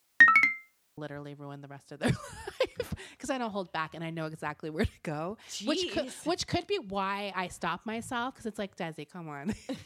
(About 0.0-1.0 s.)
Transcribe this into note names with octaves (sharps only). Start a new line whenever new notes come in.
A#6
E6
C#7
C7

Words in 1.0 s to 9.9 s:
literally ruin the rest of their life because I don't hold back and I know exactly where to go. Which could, which could be why I stop myself because it's like Desi, come on,